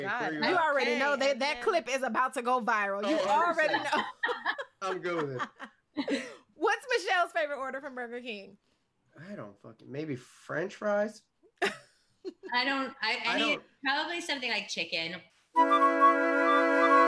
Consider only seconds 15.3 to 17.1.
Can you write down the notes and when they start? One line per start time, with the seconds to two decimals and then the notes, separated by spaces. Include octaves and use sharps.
15.55 C#4 E4 B4 B5
15.69 D6
15.78 C#6
16.00 C#6
16.45 D6
16.81 D6
16.90 C#6